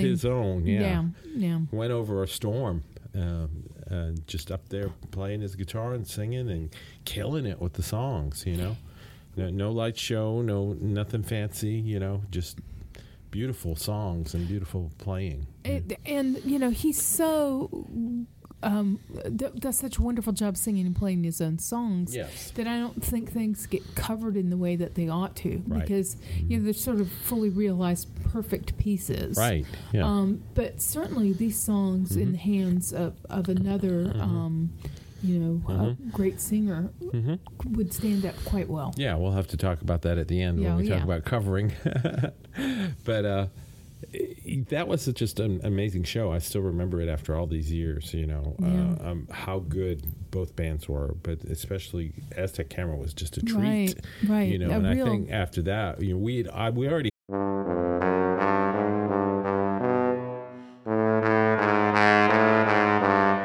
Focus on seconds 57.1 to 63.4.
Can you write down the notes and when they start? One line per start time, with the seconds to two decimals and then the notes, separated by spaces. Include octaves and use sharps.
57.30 G2
57.65 F2
58.01 F#2
58.37 G2
58.73 G#2
59.08 G2
59.44 G2
59.80 B2
60.86 A2
61.22 A2
61.58 G#2
61.93 G#2
62.29 A2
62.66 G#2
63.00 G2